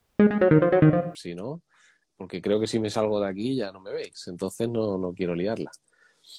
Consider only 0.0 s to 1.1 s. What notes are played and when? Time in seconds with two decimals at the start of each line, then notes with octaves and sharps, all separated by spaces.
0.19 G#3
0.31 G#3
0.41 F#3
0.51 D#3
0.62 F3
0.72 F#3
0.82 D#3
0.93 F3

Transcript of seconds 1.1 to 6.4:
sino porque creo que si me salgo de aquí ya no me veis. Entonces no, no quiero liarla.